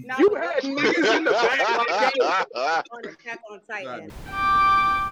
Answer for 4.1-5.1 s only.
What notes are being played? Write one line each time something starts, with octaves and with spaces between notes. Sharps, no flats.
G5 D6